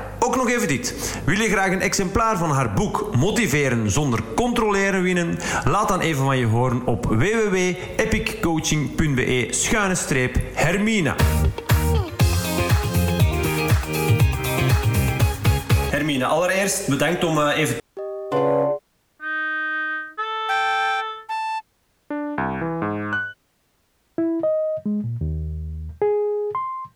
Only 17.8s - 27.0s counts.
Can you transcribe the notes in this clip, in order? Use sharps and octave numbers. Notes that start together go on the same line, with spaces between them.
G4 D#5
C#3 D4 F4 G#4 B4 F#5 C6
D#4
A4
G5
A5
D4
C2
E3
G#2
F#6
E4
D#5
G#3
A#2
D#2
G#4
C6